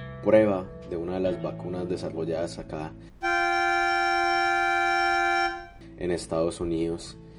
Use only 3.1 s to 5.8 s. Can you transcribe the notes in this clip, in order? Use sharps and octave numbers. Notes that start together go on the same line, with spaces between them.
F4 G5